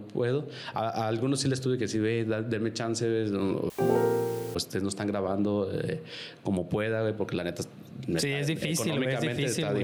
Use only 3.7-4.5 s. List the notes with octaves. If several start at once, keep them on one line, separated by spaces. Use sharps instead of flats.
A#2 F3 C4 G4
A4
A#4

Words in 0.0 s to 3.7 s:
puedo a, a algunos sí les tuve que decir güey denme chance güey, o o